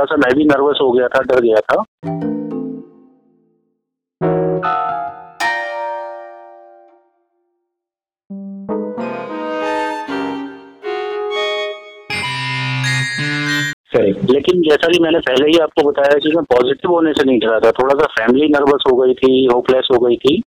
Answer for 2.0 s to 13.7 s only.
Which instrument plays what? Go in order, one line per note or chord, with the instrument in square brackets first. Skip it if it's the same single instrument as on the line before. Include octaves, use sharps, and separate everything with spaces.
[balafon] E3 D4 G4 E5 G5
A3 D4 A#4 B4
C4 F4 A4
[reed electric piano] E3 D#4 E4 F#4 A#4 C#5
F5 F#5 A5 D#6 E6 F#6
F5 G#5
[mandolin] F4 D5 G5 A#5
[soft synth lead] G3
[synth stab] G#3 A3 D#4 [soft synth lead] B4
[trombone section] C3 F3 [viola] G#3 [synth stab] A#3 D#7
[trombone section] D#4
[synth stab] G#4 [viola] A5
[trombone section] C#2 F#2 A#4 [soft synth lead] C#4 [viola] G4
[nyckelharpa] F4 F#4 [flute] G#4
[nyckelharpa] D#5 C#6
[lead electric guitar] F#2 G#4 [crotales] C7 D7
[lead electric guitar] C3 B5
[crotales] G#6 A#6 C7
[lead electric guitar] D3
[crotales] G6 A#6 G7